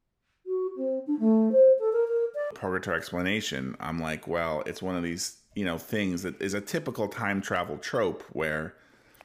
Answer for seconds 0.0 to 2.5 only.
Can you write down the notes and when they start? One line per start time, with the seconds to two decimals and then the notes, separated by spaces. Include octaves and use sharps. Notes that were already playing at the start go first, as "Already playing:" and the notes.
0.46 F#4
0.76 C4
1.06 D4
1.19 A3
1.52 C5
1.78 A4
1.92 A#4
2.07 A#4
2.34 D5